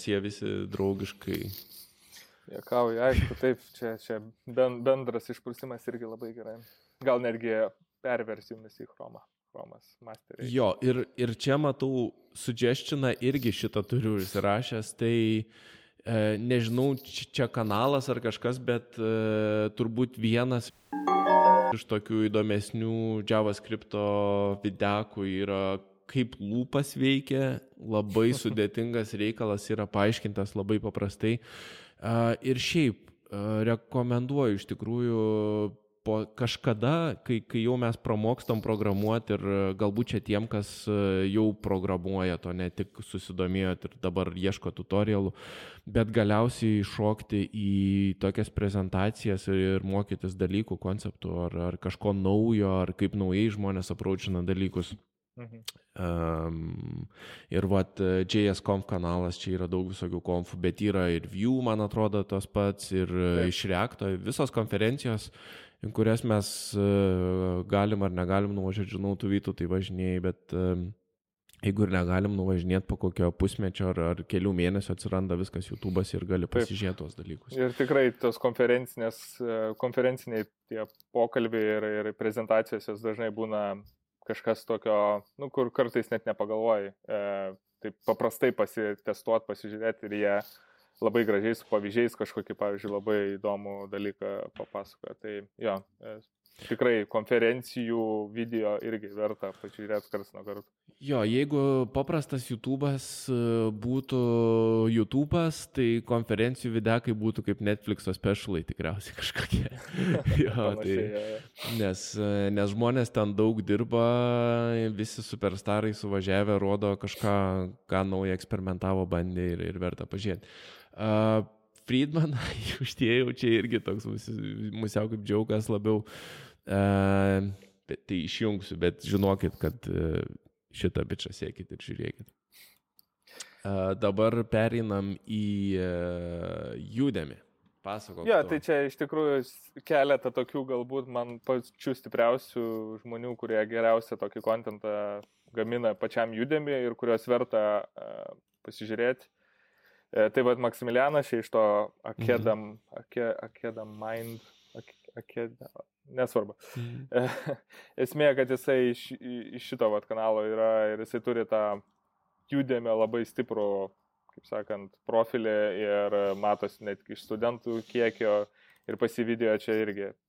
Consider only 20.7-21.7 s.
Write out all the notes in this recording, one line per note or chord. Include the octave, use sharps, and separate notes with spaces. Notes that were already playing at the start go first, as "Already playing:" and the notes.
D4
D4 F#4 G5 D6
D5 D#5 G5 A#5
C5 A#5